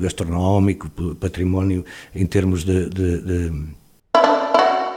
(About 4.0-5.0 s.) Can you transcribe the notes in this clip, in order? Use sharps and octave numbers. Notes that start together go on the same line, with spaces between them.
E4
D4
E4
F#4